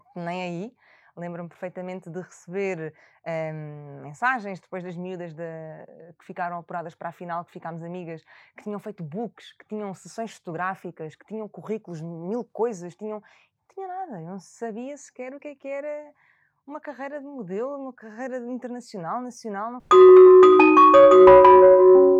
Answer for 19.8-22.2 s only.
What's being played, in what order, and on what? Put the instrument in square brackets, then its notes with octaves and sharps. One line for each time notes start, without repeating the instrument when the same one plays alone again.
[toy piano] F#4 D#6
F#4
E6
F#4
D#4 D#6
D#4 A5
D#4 C#6
C#5 D#6
F#4 D#6
C#5 B5
F#4 B5
C#5
F#4
C#4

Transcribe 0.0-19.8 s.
nem aí. Lembro-me perfeitamente de receber hum, mensagens depois das miúdas da- que ficaram apuradas para a final, que ficámos amigas, que tinham feito books, que tinham sessões fotográficas, que tinham currículos, mil coisas, tinham. Não tinha nada, eu não sabia sequer o que é que era uma carreira de modelo, uma carreira de internacional, nacional, não